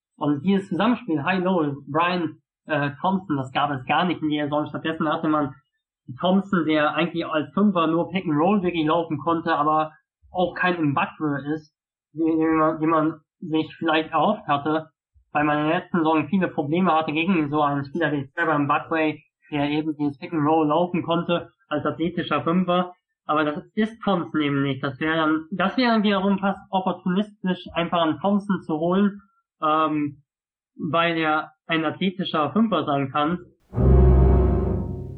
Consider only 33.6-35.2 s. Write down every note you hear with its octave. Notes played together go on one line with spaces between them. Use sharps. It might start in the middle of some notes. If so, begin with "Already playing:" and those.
F#1 C2 G#2 F3 F#3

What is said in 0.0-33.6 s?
Und dieses Zusammenspiel High-Low, Brian äh, Thompson, das gab es gar nicht in der Saison. Stattdessen hatte man Thompson, der eigentlich als Fünfer nur Pick and Roll wirklich laufen konnte, aber auch kein Mbakwe ist, den man, den man sich vielleicht erhofft hatte, weil man in der letzten Saison viele Probleme hatte gegen so einen Spieler wie Trevor Mbakwe, der eben dieses Pick and Roll laufen konnte als athletischer Fünfer. Aber das ist Thompson eben nicht. Das wäre dann, das wäre dann wiederum fast opportunistisch, einfach einen Thompson zu holen, ähm, weil er ein athletischer Fünfer sein kann.